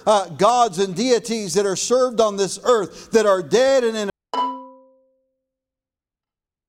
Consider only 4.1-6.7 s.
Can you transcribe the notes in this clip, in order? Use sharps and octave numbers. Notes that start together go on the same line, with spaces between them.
C4 B5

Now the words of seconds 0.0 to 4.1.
uh, gods and deities that are served on this earth that are dead and in